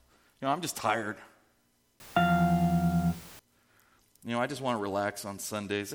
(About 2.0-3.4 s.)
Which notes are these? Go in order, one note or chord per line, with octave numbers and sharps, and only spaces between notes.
E2 F3 F5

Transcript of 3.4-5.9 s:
You know, I just want to relax on Sundays.